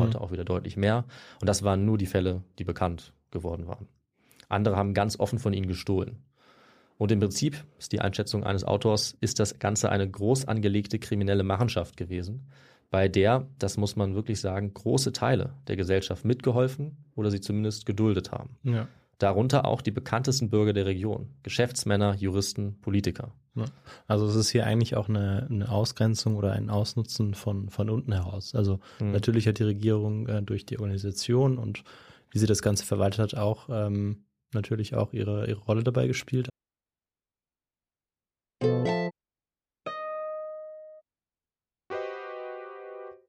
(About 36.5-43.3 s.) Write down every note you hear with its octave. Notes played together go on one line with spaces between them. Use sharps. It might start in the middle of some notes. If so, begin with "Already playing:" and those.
B2 F3 A4
F3 E5 F#5 A5
D#5
F#4 G4 B4 C5 D#5